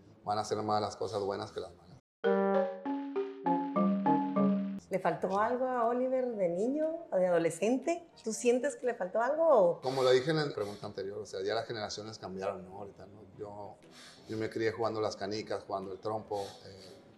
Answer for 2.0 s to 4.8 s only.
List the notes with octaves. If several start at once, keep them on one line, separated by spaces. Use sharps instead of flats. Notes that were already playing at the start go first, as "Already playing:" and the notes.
G3 A#4
C#5
C#4
G4
F3 C#4
F3 G3
D#3 C#4
C#3 G3